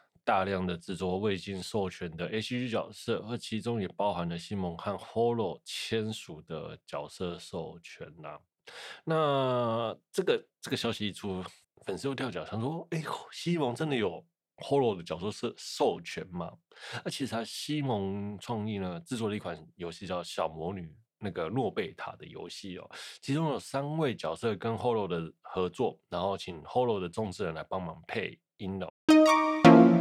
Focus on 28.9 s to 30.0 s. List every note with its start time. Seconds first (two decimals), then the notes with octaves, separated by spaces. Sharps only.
29.09 D#4 D#5
29.26 A#5 C#6 D6
29.64 E3 F3 A#3 C#4 E4 F4